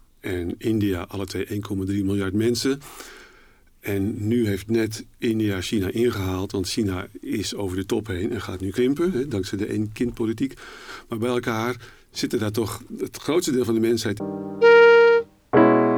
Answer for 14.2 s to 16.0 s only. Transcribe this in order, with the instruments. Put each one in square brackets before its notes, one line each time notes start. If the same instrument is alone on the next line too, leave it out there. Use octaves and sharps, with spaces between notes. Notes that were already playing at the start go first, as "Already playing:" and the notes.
Already playing: [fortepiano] G2 D#3 G3
[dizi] A#4
[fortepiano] B2 G#3 C#4 E4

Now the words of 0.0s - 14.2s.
en India, alle twee 1,3 miljard mensen. En nu heeft net India China ingehaald, want China is over de top heen en gaat nu krimpen, hè, dankzij de één-kind-politiek. Maar bij elkaar zitten daar toch, het grootste deel van de mensheid